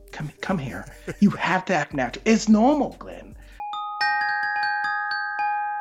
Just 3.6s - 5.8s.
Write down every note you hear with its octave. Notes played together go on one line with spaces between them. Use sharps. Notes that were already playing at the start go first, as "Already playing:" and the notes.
Already playing: G#5
D#6
G#5 G6 A#6
G#6
G6
G#6
G#5
G6
D#6 G#6
G6
G#5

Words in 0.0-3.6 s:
Come come here. You have to act natural. It's normal, Glenn.